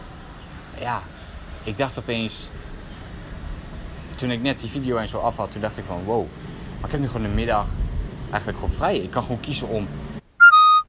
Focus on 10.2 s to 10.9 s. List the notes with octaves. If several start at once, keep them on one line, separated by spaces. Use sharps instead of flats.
F6
D#6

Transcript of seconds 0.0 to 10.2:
Ja, ik dacht opeens... Toen ik net die video en zo af had, toen dacht ik van wow. Maar ik heb nu gewoon de middag eigenlijk gewoon vrij. Ik kan gewoon kiezen om